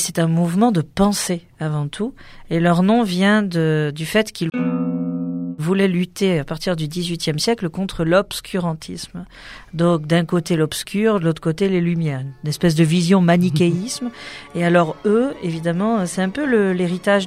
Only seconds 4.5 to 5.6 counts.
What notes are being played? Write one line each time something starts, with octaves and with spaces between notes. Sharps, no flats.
F2 B3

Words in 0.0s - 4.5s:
c'est un mouvement de pensée avant tout. Et leur nom vient de, du fait qu'ils